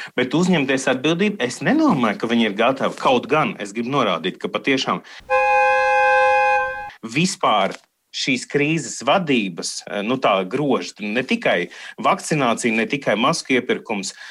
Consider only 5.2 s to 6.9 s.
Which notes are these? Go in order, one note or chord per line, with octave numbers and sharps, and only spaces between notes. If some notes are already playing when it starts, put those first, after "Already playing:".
C5 G#5